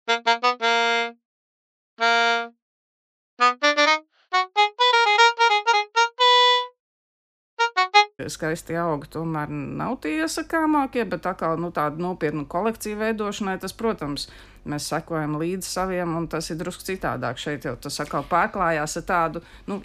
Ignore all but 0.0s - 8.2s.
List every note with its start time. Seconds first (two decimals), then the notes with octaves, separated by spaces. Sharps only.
0.09 A#3
0.27 A#3
0.43 B3
0.62 A#3
2.01 A#3
3.41 B3
3.63 D4
3.77 D4
3.86 D#4
4.33 F#4
4.57 G#4
4.80 B4
4.93 A#4
5.06 G#4
5.18 A#4
5.40 A#4
5.50 G#4
5.67 A#4
5.73 G#4
5.96 A#4
6.20 B4
7.60 A#4
7.77 F#4
7.94 G#4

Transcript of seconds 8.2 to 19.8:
skaisti augi tomēr nav tie iesakāmākie, bet tā kā nu, tāda nopietna kolekcija veidošanai, tas, protams, ir mēs sekojam līdzi saviem, un tas ir drusku citādāk. Šeit jau tas atkal pārklājās ar tādu nu,